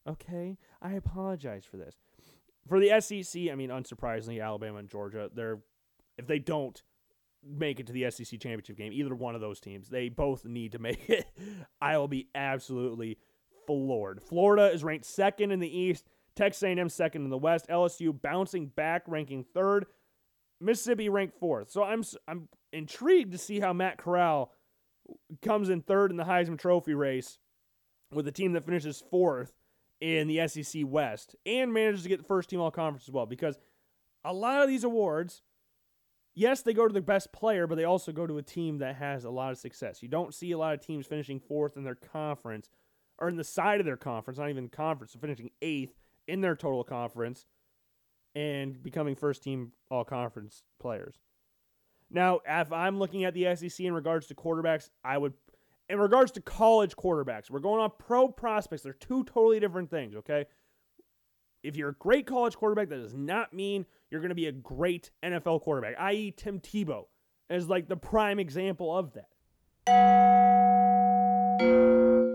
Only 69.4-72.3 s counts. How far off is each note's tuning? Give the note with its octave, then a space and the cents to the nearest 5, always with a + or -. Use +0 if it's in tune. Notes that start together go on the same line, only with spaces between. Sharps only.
G3 +0 B4 -15 F#5 -15
A#3 -5 F4 +0 C5 -45